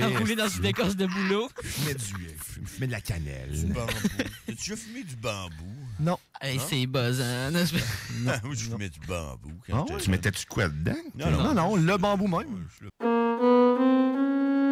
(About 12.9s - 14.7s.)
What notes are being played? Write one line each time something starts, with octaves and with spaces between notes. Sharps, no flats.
A#3
B3
C4
C#4